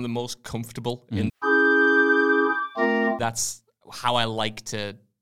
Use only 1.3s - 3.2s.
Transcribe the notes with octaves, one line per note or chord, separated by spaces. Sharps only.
C#4 E4 G#4 D6 G6
A3 C4 F4 A#4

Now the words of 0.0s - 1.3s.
I'm the most comfortable, and mm.